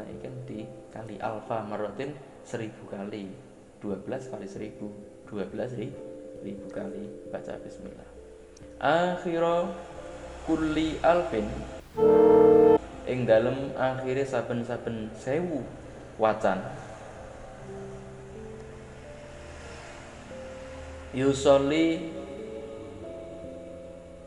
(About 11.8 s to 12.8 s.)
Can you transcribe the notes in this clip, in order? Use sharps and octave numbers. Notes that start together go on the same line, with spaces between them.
G2 D#3 A#3 D#4 A4